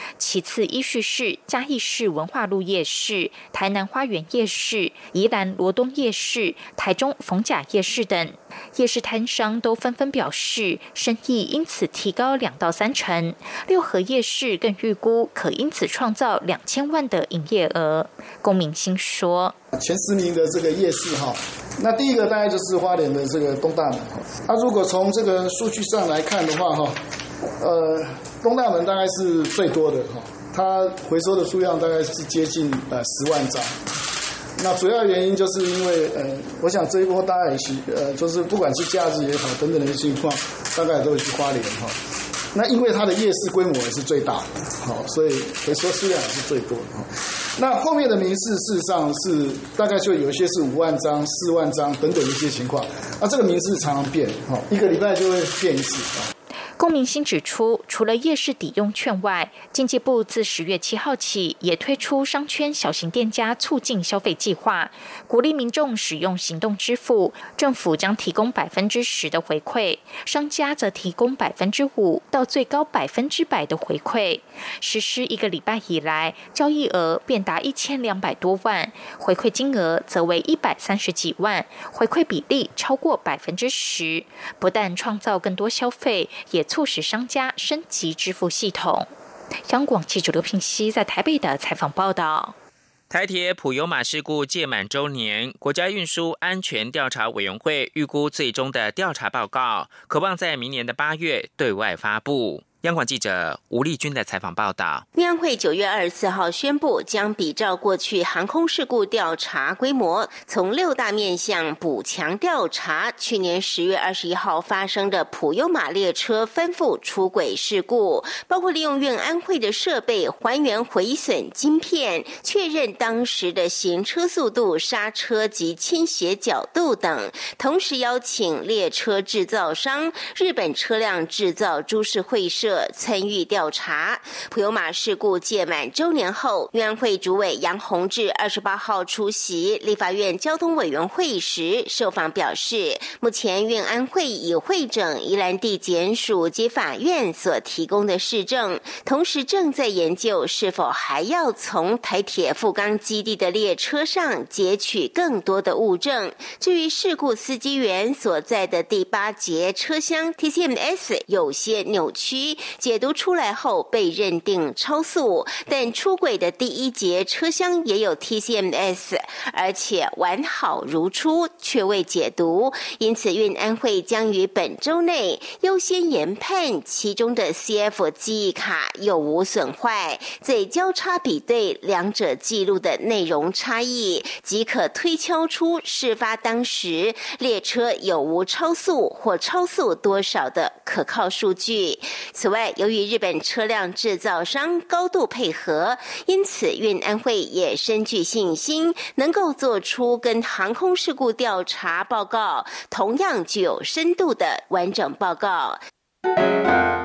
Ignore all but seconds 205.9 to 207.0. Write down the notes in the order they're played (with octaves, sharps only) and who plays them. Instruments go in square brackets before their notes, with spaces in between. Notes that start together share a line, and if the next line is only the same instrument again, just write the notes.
[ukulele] F#4 A4
[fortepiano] F#3 G#3 C#4 [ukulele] E5
[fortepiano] F2 F#5 [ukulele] F4 A#4 F5